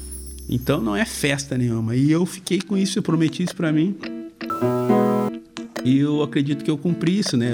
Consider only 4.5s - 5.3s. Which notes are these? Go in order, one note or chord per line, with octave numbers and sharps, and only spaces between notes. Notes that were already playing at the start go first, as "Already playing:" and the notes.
Already playing: E6
B2
G#3 B3